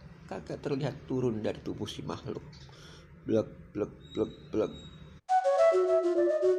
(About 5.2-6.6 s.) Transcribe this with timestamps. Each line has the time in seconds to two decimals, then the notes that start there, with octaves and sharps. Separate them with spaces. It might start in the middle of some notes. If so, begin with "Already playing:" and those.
5.29 F#5
5.44 C#5
5.58 E5
5.73 F#4
5.87 E5
6.03 F4
6.17 D5
6.29 D#5
6.42 F#4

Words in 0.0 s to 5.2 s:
kakak terlihat turun dari tubuh si makhluk. Blek, blek, blek, blek.